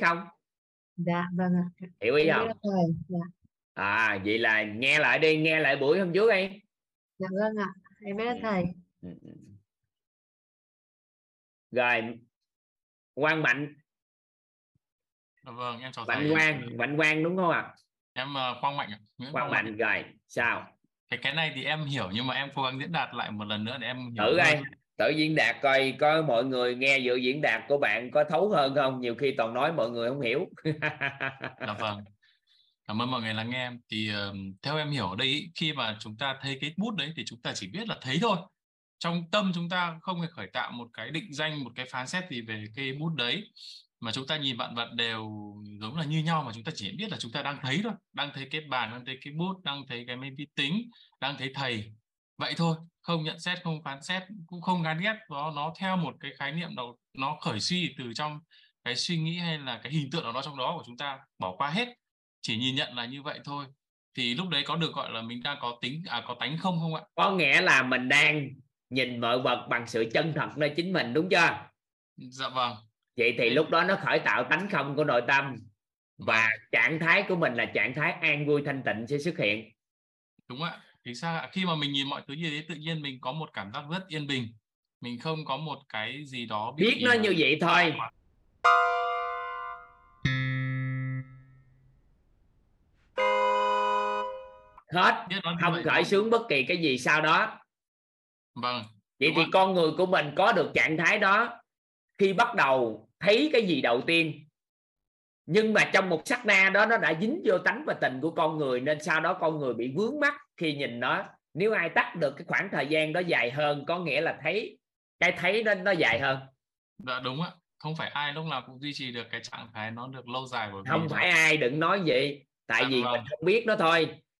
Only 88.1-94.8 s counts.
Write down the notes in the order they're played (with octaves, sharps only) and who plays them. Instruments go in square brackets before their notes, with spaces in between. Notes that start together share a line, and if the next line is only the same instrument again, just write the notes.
[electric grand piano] B4 F5 C6 D6 D#6 F6
[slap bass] C3
[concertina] G#3 D#6 F#6 [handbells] C5 C7 [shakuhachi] B5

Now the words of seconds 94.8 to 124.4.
hết. Biết nó như không khởi xướng bất kỳ cái gì sau đó. Vâng vậy Đúng thì ạ. con người của mình có được trạng thái đó khi bắt đầu thấy cái gì đầu tiên nhưng mà trong một sát na đó nó đã dính vô tánh và tình của con người nên sau đó con người bị vướng mắt khi nhìn nó nếu ai tắt được cái khoảng thời gian đó dài hơn có nghĩa là thấy cái thấy nó nó dài hơn dạ đúng ạ không phải ai lúc nào cũng duy trì được cái trạng thái nó được lâu dài vì không phải ai đừng nói vậy tại Dạ vì vâng. mình không biết nó thôi